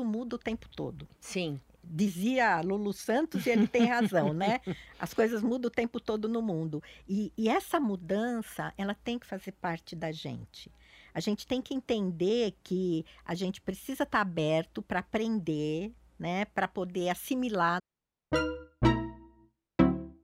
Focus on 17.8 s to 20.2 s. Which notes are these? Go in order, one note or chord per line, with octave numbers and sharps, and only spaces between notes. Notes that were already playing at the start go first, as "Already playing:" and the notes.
D2 D#4 B4 F6
B1 B2 A3 E4 A#5
D2 F#3 C4 E4